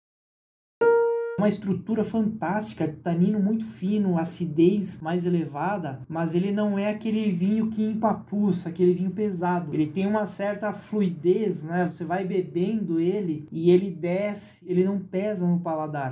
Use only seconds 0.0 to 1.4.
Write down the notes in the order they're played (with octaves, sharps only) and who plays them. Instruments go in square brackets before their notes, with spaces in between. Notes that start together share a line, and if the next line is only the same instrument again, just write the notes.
[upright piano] A#4